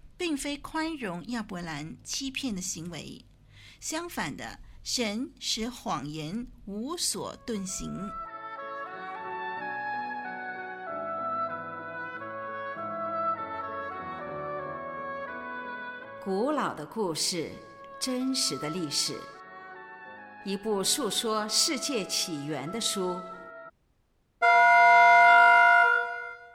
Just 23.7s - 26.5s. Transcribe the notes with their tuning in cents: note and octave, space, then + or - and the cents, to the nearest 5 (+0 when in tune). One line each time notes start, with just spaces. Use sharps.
B4 -40 F5 -5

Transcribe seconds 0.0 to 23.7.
并非宽容亚伯兰欺骗的行为，相反的，神使谎言无所遁形。古老的故事，真实的历史，一部述说世界起源的书，